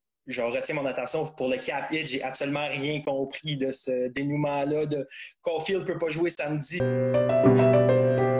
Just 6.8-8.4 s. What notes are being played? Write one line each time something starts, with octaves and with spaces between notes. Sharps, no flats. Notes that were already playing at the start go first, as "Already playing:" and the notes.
Already playing: B2 G3 C5
D5
E5
B2 G3
E5
D5
C5
G4